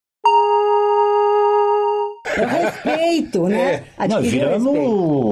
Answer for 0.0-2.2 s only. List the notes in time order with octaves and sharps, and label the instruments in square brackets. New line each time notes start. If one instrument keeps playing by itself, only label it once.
[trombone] G#4 [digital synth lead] A#5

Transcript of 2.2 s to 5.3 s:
É o respeito, né? Não, Adquirir o respeito.